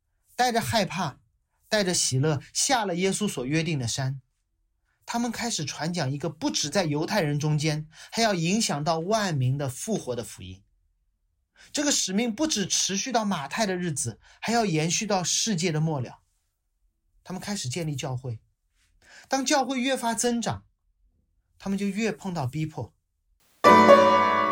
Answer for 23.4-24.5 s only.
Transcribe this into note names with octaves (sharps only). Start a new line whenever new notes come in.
G#2 F#3 A3 B4 D5
C#5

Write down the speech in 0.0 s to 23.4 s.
带着害怕、带着喜乐下了耶稣所约定的山，他们开始传讲一个不止在犹太人中间，还要影响到万民的复活的福音。这个使命不止持续到马太的日子，还要延续到世界的末了。他们开始建立教会，当教会越发增长，他们就越碰到逼迫；